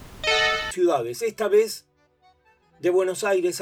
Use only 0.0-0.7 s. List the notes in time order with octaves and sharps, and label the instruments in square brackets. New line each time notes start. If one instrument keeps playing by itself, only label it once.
[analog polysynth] D#5
A4
F#5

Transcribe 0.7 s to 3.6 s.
ciudades, esta vez de Buenos Aires